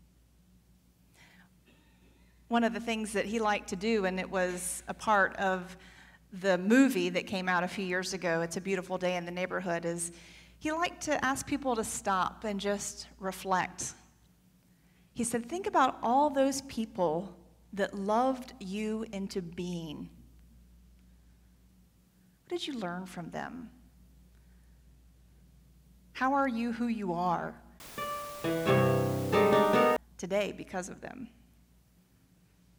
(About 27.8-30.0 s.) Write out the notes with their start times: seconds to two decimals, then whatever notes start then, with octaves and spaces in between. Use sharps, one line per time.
27.98 D5
28.44 E3
28.66 G2 C3 C#5 E5
29.32 G3 G#3 D#4 A4
29.52 D4 D#4
29.73 B3 D#4 A4 A#4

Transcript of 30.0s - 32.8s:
today because of them?